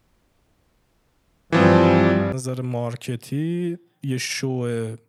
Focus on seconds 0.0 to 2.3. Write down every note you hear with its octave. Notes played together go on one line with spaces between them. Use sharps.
G2 E3 F3 G3 C4